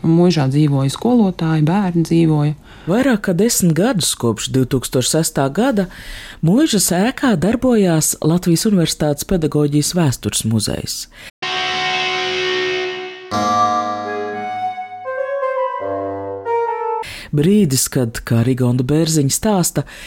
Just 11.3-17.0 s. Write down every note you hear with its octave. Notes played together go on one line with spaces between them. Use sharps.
F#4 C5
G#2 A#3 D6
G#4
F#5
C5
C#5
C5
B5
G2
A#4
A4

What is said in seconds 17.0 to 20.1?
Brīdis, kad, kā Rigonda Bērziņa stāsta,